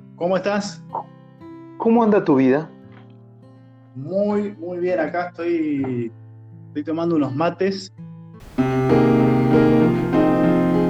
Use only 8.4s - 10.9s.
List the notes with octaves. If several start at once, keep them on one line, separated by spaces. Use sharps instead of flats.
C3
D#3 A#3 G#4
C3
D#3 A#3 G#4
F3
C4 D#4 G#4
F3
G#4